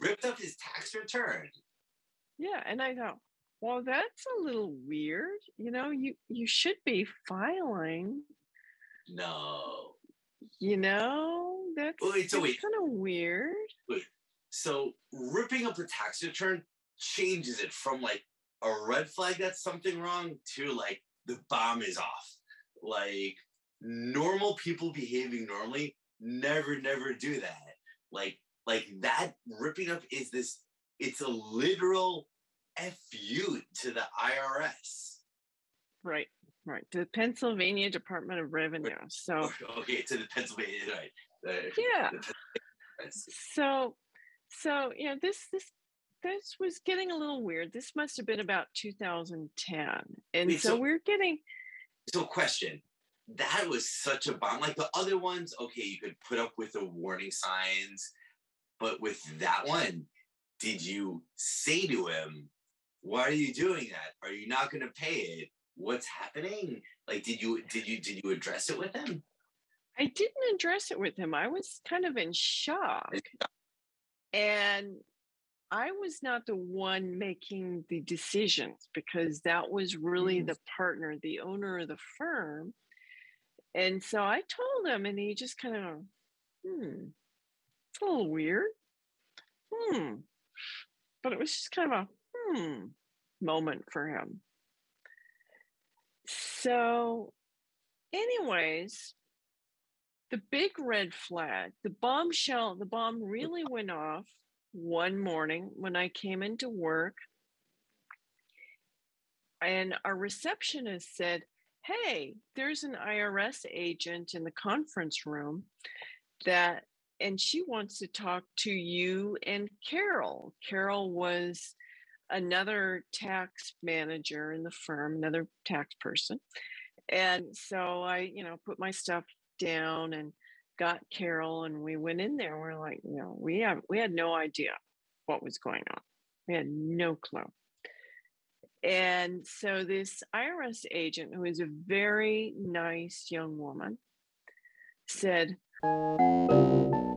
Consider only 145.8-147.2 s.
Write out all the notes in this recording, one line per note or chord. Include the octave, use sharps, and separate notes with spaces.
D#3 G#5
F2 F#5
C2 C#3 F4 G4 A#4 D5
B1 A5